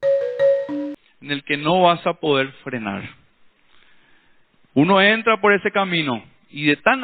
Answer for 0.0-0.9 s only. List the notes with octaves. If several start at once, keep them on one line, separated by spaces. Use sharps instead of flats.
C#5
B4
C#5
D4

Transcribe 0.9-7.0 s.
en el que no vas a poder frenar. Uno entra por ese camino y de tan